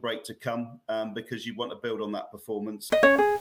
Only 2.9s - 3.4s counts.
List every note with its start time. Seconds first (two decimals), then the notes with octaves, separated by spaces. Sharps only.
2.92 D#5
3.03 C#4 C#5
3.18 G#4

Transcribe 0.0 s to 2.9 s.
break to come um, because you want to build on that performance.